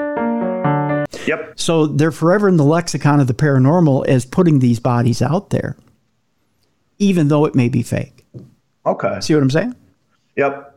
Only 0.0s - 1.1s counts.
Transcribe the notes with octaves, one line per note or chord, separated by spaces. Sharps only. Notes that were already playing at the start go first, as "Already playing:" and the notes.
Already playing: D4
A#3
F#3
D3
D4